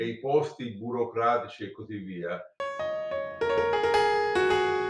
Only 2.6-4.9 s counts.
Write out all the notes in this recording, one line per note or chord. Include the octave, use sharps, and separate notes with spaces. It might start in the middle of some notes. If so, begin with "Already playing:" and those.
Already playing: C#5
D#5
C#5
A#4
C#5
A#4
G#4
A#4
G#4
F#4
G#4